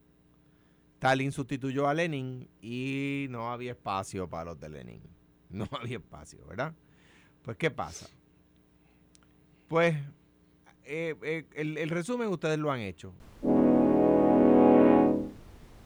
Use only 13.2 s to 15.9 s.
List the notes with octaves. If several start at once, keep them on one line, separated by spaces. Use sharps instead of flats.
E2 B2 G#3 B3 C#4 D#4